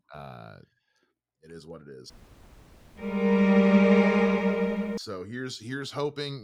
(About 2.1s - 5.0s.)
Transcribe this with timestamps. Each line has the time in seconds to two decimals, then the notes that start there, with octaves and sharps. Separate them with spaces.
3.00 G3 G#3 A#4